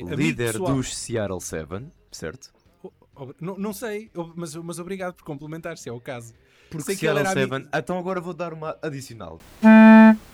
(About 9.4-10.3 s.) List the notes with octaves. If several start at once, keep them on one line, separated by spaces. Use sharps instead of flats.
A3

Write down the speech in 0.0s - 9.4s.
Amigo Líder dos Seattle Seven, certo? Não, não sei, mas, mas obrigado por complementar, se é o caso. Porque Sei que Seattle amigo- Seven. Então agora vou dar uma adicional.